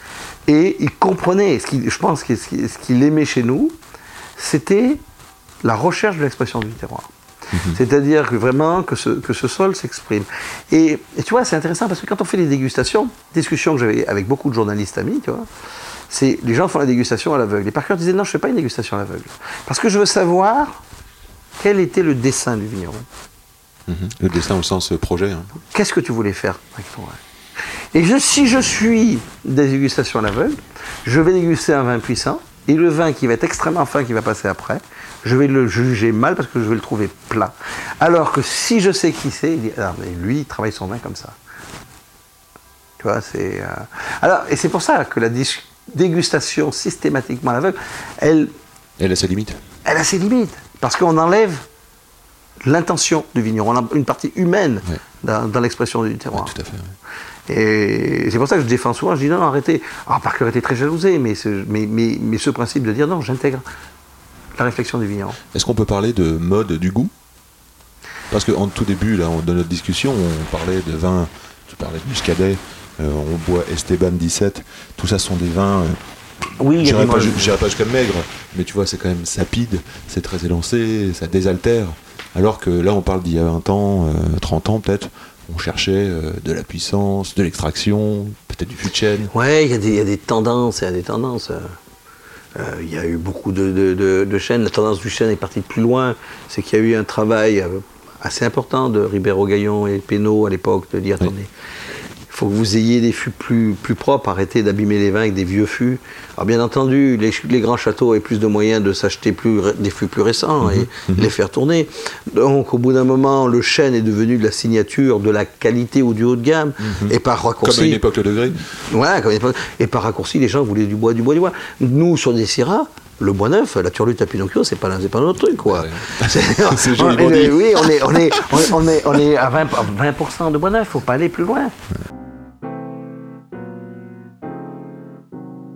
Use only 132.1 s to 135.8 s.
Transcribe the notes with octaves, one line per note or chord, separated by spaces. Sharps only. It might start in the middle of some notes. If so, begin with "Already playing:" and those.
Already playing: C2 B2 G3 C4 D#4
C3 E3 A3 C4
A#2 F#3 B3
C#3 F3 A3 C4 D#4
C3 D#3 F#3